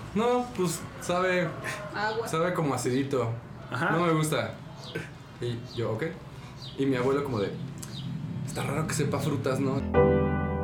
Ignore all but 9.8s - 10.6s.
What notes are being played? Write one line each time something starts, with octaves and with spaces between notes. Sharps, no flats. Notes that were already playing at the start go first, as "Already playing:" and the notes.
Already playing: E1
E2 D3 G3 G4 B4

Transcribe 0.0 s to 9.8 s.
no, pues sabe, Agua. sabe como acidito. Ajá. No me gusta. Y yo, ok. Y mi abuelo como de, está raro que sepa frutas, ¿no?